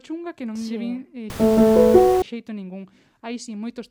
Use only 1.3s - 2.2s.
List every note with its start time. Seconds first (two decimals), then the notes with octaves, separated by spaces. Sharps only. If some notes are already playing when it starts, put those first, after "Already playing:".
1.40 A3
1.57 A3
1.76 B4
1.94 F#4